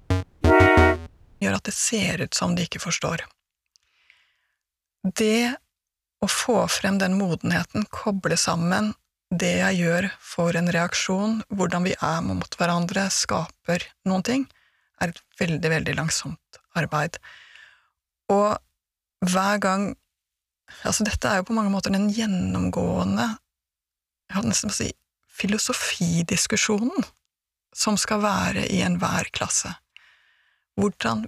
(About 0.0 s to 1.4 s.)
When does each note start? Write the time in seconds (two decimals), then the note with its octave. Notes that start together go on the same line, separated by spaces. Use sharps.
0.10 F#2
0.43 E2 D#4 F#4 A#4 E5
0.60 F#2
0.77 E2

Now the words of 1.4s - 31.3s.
gjør at det ser ut som de ikke forstår. Det å få frem den modenheten, koble sammen det jeg gjør, får en reaksjon, hvordan vi er mot hverandre, skaper noen ting, er et veldig, veldig langsomt arbeid. Og hver gang Altså, dette er jo på mange måter den gjennomgående Jeg hadde nesten å si filosofidiskusjonen som skal være i enhver klasse. Hvordan